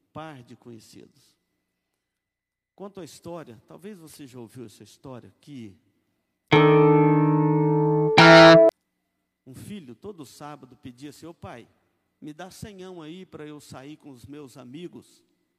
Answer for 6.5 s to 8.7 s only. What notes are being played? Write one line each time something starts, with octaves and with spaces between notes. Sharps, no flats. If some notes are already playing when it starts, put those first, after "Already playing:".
D#3 D4 A4
E3 E4 G5 A#5 F6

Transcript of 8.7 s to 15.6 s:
um filho todo sábado pedia assim, ô pai, me dá senhão aí para eu sair com os meus amigos.